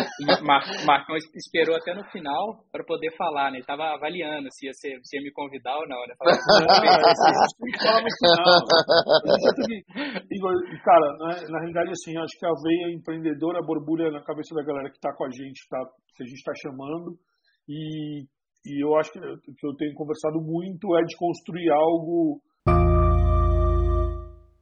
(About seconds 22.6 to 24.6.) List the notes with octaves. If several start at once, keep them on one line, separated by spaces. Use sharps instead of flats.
A1 E2 F4 D#5 D6